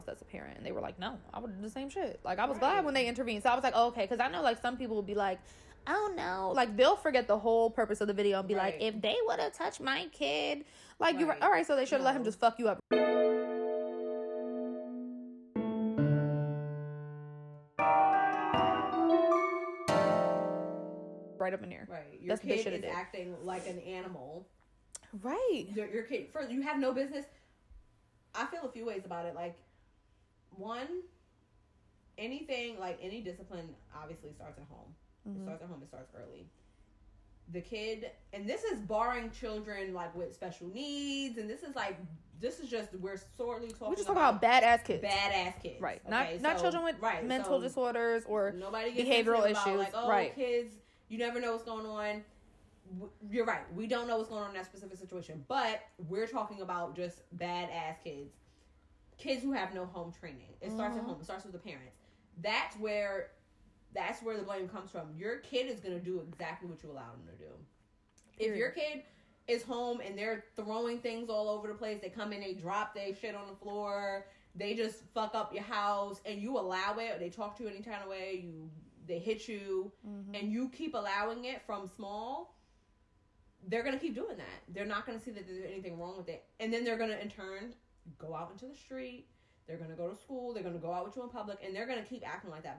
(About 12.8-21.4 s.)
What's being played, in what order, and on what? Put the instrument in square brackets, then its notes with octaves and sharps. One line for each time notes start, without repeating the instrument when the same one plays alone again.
[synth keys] B3 F4 A4 D#5
[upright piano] A3
D3
[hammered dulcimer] D#3 [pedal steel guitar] D5 E5
[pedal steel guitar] F#4
[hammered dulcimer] G4
G#4
[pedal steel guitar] B3 E5 A#5 [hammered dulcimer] D4 E4 F#4
[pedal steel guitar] G4
[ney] E4 [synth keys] F#5
[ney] F4 [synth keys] F#4 E5
[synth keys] D6 C#7
[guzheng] F3 G3 A3 D#4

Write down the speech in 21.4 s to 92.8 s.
right up in here. right, your That's kid is did. acting like an animal. Right. your, your kid first you have no business i feel a few ways about it like one anything like any discipline obviously starts at home it mm-hmm. starts at home it starts early the kid and this is barring children like with special needs and this is like this is just we're sorely talking We just talk about badass kids. badass kids Right. okay? not not children with right, mental so disorders or nobody gets behavioral sensitive about, issues. like oh right. kids you never know what's going on you're right we don't know what's going on in that specific situation but we're talking about just badass kids kids who have no home training it starts Mm-hmm. at home it starts with the parents that's where that's where the blame comes from your kid is going to do exactly what you allow them to do if your kid is home and they're throwing things all over the place, they come in, they drop their shit on the floor, they just fuck up your house, and you allow it, or they talk to you any kind of way, you they hit you, Mm-hmm. and you keep allowing it from small, they're gonna keep doing that. They're not gonna see that there's anything wrong with it, and then they're gonna in turn go out into the street. They're gonna go to school. They're gonna go out with you in public, and they're gonna keep acting like that